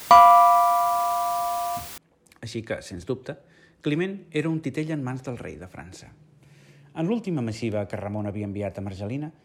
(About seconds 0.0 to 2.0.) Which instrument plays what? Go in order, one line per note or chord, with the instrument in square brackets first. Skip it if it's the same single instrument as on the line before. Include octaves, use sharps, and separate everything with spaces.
[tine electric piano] F5 B5 D6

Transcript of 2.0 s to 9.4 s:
Així que, sens dubte, Climent era un titell en mans del rei de França. En l'última massiva que Ramon havia enviat a Margelina,